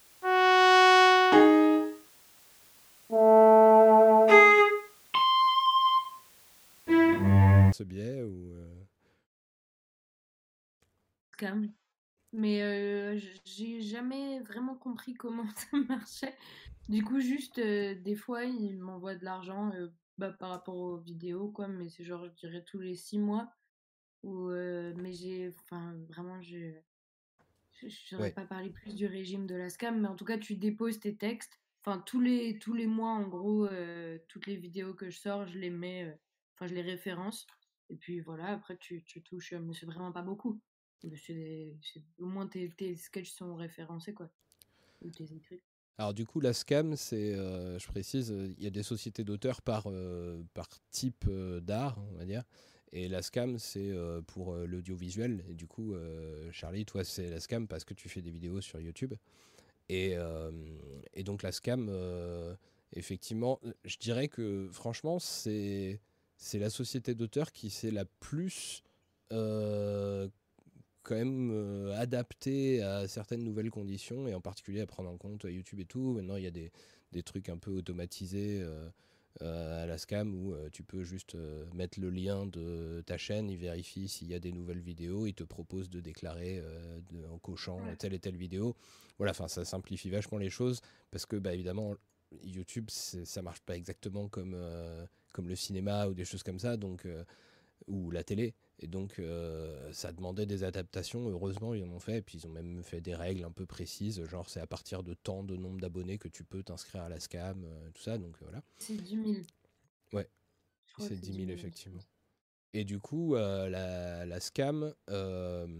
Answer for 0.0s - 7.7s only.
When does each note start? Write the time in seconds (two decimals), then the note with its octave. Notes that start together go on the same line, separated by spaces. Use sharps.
0.25 F#4
1.32 D#4 G#4
3.12 A3
4.28 G#4
5.15 C6
6.89 E4
7.20 G2